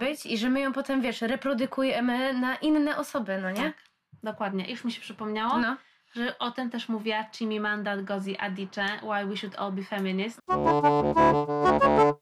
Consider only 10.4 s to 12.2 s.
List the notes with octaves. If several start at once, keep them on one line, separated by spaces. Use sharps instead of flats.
D2 F#4
D3 E4
D3 D4
D2
D2 E4
D3
D3
D2 F#4
D2 C#5
D3 A4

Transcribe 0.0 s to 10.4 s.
być i że my ją potem, wiesz, reprodukujemy na inne osoby, no nie? Tak, dokładnie. Już mi się przypomniało. No że o tym też mówiła Chimamanda Ngozi Adichie, Why We Should All Be Feminist.